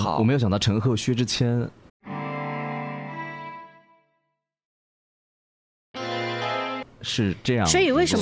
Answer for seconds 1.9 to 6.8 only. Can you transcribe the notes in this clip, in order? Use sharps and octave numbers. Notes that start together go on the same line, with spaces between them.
D3 G3 G#3 A#3 C4 E4
E4
A#2 G#3 A#3 C4 F4 B4 F5 A6
G#4 D#5 E5 A5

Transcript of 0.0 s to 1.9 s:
我没有想到陈赫、薛之谦。